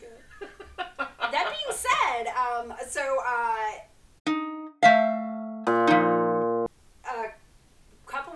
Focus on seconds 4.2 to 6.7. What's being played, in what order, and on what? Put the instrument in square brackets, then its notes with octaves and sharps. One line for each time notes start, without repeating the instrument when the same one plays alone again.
[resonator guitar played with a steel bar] D#4
A3 E5 F5
[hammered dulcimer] A#2
[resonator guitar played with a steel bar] F3 D#4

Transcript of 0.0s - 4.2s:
good. that being said, um, so uh,